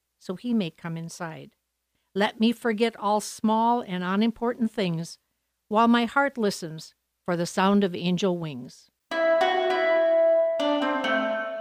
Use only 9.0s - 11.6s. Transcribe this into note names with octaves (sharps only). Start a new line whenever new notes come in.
E4
F#4
E4
D4
C4
A3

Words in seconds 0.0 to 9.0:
so he may come inside. Let me forget all small and unimportant things, while my heart listens for the sound of angel wings.